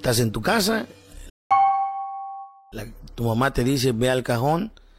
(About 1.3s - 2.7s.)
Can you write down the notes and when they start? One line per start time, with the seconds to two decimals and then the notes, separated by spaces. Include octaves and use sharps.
1.51 G5 C#6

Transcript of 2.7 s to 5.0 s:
tu mamá te dice ve al cajón